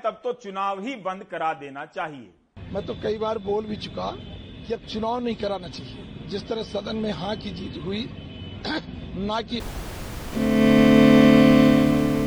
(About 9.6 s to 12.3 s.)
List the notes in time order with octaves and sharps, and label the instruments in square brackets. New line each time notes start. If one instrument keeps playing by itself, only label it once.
[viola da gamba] D3 A3 C4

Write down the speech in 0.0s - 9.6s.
तब तो चुनाव ही बंद करा देना चाहिए। मैं तो कई बार बोल भी चुका कि अब चुनाव नहीं कराना चाहिए। जिस तरह सदन में हाँ की जीत हुई ना की